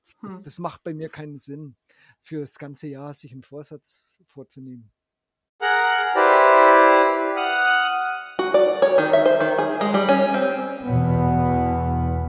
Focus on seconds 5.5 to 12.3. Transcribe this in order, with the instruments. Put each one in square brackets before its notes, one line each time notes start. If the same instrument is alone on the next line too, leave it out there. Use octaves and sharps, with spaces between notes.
[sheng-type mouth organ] G#4 A#4 F#5 A#5
E4 G4 B4 C5 D5
F#5 D#6 F6 F#6
[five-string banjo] F#4
D5
C#5
D#3
E5
C5
D#3
G#4
G#3
G3
C#4
C4
[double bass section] E2 B2 B3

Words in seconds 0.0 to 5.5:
das, Hm. das macht bei mir keinen Sinn, für das ganze Jahr sich einen Vorsatz vorzunehmen.